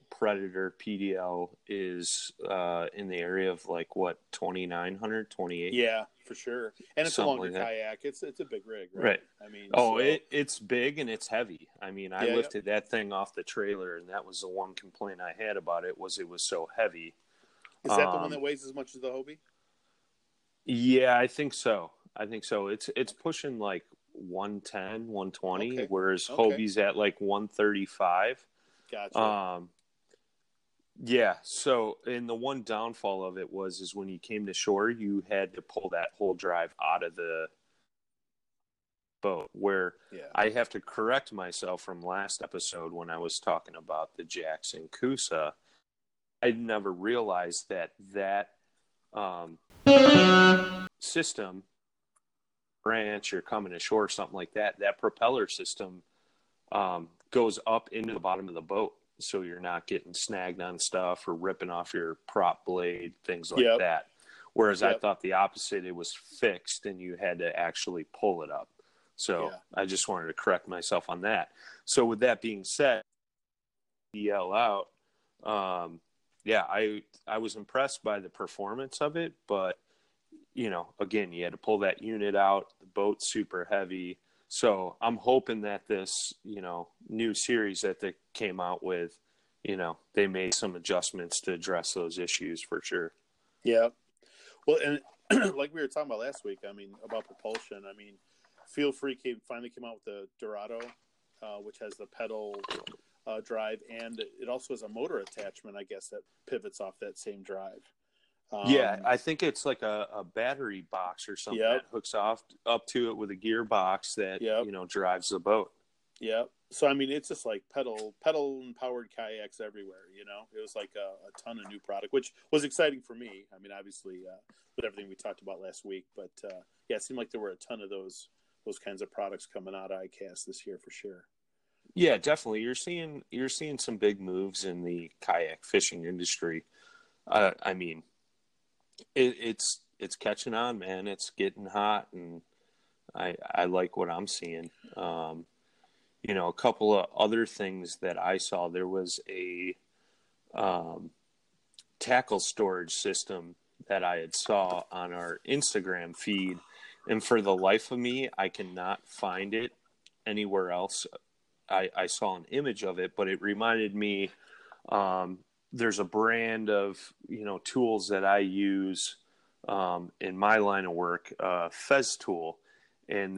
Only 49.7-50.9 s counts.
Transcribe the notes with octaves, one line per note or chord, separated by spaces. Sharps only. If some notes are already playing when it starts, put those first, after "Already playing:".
C#4
C4
D4
F#3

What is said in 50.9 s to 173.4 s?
system, branch or coming ashore, or something like that, that propeller system um, goes up into the bottom of the boat. So you're not getting snagged on stuff or ripping off your prop blade, things like Yep. that. Whereas I thought the opposite, it was fixed and you had to actually pull it up. So Yeah. I just wanted to correct myself on that. So with that being said, DL out, um, yeah, I I was impressed by the performance of it, but you know, again, you had to pull that unit out. The boat's super heavy, so I'm hoping that this, you know, new series that they came out with, you know, they made some adjustments to address those issues for sure. Yeah. Well, and like we were talking about last week, I mean, about propulsion. I mean, Feelfree came, finally came out with the Dorado, uh, which has the pedal uh, drive, and it also has a motor attachment, I guess, that pivots off that same drive. Um, yeah, I think it's like a, a battery box or something Yep. that hooks off up to it with a gearbox that Yep. you know drives the boat. yeah. So I mean, it's just like pedal, pedal and powered kayaks everywhere. You know, it was like a, a ton of new product, which was exciting for me. I mean, obviously uh, with everything we talked about last week, but uh, yeah, it seemed like there were a ton of those those kinds of products coming out of ICAST this year for sure. Yeah, definitely. You're seeing you're seeing some big moves in the kayak fishing industry. Uh, I mean, it, it's it's catching on, man. It's getting hot, and I I like what I'm seeing. Um, you know, a couple of other things that I saw. There was a um, tackle storage system that I had saw on our Instagram feed, and for the life of me, I cannot find it anywhere else. I, I saw an image of it, but it reminded me. Um, there's a brand of you know tools that I use um, in my line of work, uh, Festool, and